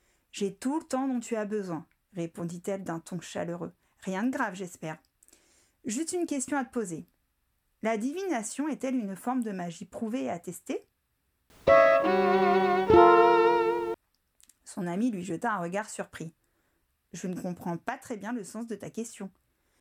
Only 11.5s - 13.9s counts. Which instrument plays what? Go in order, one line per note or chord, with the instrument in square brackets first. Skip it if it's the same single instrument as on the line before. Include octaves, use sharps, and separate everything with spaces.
[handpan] C#5 [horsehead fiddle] D#5 E5
[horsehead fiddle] G3 F#4
[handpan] F4 A4 [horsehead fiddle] A#4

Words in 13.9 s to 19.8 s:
Son ami lui jeta un regard surpris. Je ne comprends pas très bien le sens de ta question.